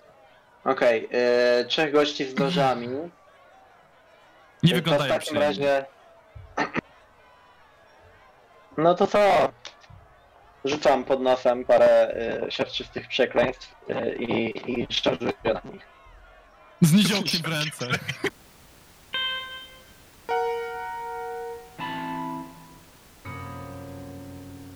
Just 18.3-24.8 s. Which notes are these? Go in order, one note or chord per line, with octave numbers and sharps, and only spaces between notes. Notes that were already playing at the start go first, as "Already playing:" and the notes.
C5
A#4 F#5
E3 C4 A5 B5
F1 F#2 A#3 B5 D#6 C#7